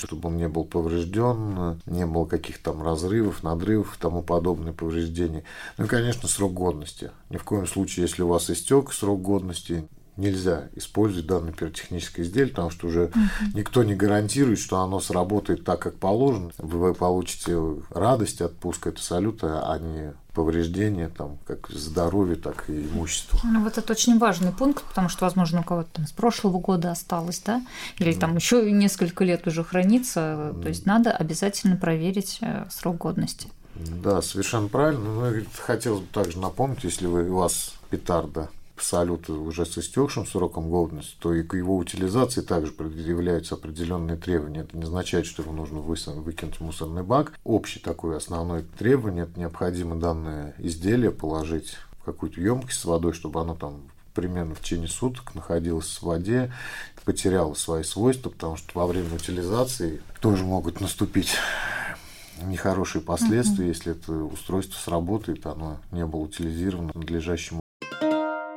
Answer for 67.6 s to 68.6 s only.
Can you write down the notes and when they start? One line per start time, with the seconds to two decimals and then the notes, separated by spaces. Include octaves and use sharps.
67.82 C5
67.91 F5
68.01 D#4
68.11 F5